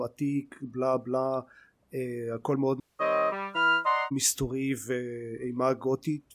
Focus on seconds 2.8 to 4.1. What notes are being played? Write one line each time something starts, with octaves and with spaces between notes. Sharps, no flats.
D#3 G3 C4 C#5 D#5
G3
E3 B5 F6
D5 D#5 F#5 A#5 C6